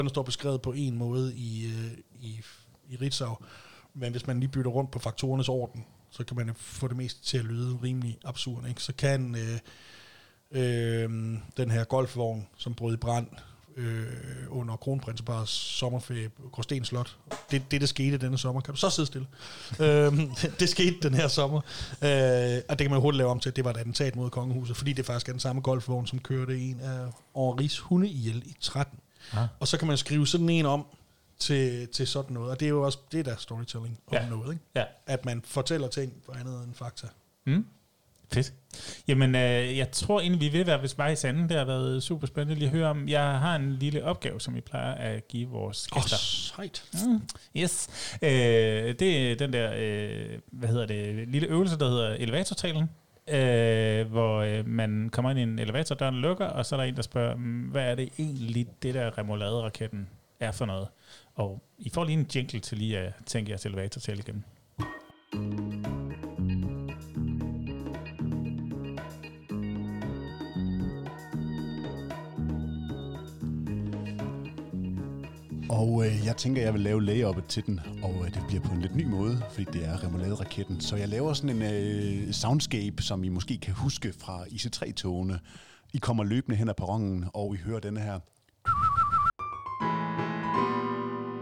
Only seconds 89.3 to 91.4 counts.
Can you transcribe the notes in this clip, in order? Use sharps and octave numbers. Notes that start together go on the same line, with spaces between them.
D6
C#6
C6
A2 E3 G#3 B5
A2 E3 G#3
B5
A#2 G3 B3 C6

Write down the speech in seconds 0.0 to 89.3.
være, den står beskrevet på en måde i, øh, i, i Ritzau. Men hvis man lige bytter rundt på faktorernes orden, så kan man få det mest til at lyde rimelig absurd. Ikke? Så kan øh, øh, den her golfvogn, som brød i brand øh, under kronprinseparets sommerferie på Gråsten Slot, det, det, der skete denne sommer, kan du så sidde stille. øh, det skete den her sommer, øh, og det kan man hurtigt lave om til, at det var et attentat mod kongehuset, fordi det faktisk er den samme golfvogn, som kørte en af Henris hunde ihjel i 13. Ah. Og så kan man skrive sådan en om til, til sådan noget, og det er jo også det der storytelling om Ja. noget, ikke? Ja. at man fortæller ting på andet end fakta. Mm. Fedt. Jamen, øh, jeg tror egentlig, vi vil være ved vej i sanden. Det har været super spændende lige at høre om. Jeg har en lille opgave, som vi plejer at give vores Åh, gæster. sejt. Mm, yes. Øh, det er den der, øh, hvad hedder det, lille øvelse, der hedder elevatortalen. Øh, hvor øh, man kommer ind i en elevator, døren lukker, og så er der en, der spørger, "Mm, hvad er det egentlig, det der remoulade-raketten er for noget? Og I får lige en jingle til lige at tænke jeres elevator til igennem. Og øh, jeg tænker, jeg vil lave layup'et til den, og øh, det bliver på en lidt ny måde, fordi det er remoulade-raketten. Så jeg laver sådan en øh, soundscape, som I måske kan huske fra IC3-togene. I kommer løbende hen ad perronen, og I hører denne her.